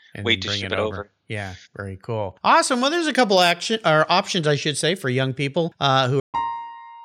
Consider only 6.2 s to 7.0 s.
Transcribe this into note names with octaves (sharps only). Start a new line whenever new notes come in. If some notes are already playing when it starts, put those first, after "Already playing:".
A#5 C6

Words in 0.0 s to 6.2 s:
And wait to ship it over. Yeah, very cool. Awesome. Well, there's a couple action or options, I should say, for young people uh, who